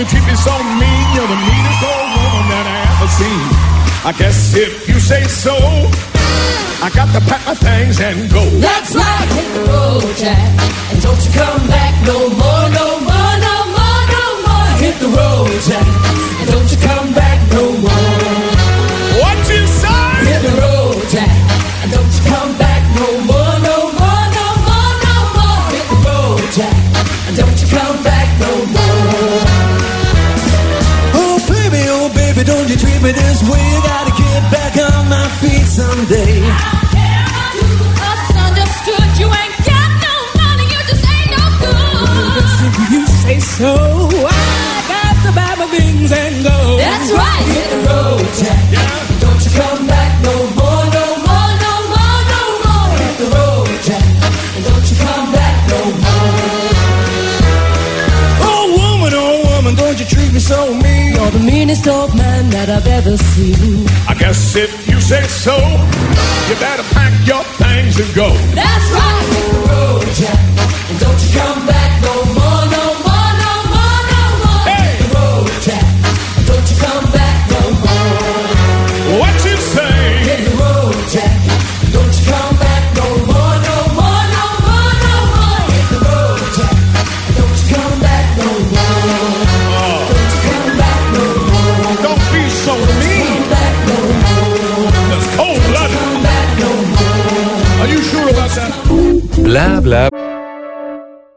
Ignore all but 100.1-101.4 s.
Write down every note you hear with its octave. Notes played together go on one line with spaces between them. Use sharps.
D4 C#5 D5 E5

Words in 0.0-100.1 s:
you treat me so mean. You're the meanest old woman that I ever seen. I guess if you say so, I got to pack my things and go. That's right, hit the road, Jack. And don't you come back no more, no more, no more, no more. Hit the road, Jack. And don't you come back no more. What you say? Hit the road, Jack. And don't you come back no more, no more, no more, no more. Hit the road, Jack. And don't you come back no more. Oh baby, oh baby, don't you treat me this way. Gotta get back on my feet someday. Misunderstood, you ain't got no money, you just ain't no good. If you say so, I got to and go. That's right, hit the road, Jack. Don't you come back no more, no more, no more, no more. Hit the road, Jack. Don't you come back no more. Oh woman, oh woman, don't you treat me so mean. You're the meanest old man that I've ever seen. I guess if say so, you better pack your things and go. That's right, Bla